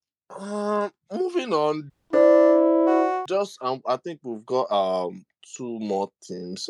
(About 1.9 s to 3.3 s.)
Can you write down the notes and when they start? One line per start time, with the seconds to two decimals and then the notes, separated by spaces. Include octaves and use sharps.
2.13 D4 E4 C5 D5
2.87 F#4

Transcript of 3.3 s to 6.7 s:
Just um, I think we've got um two more teams.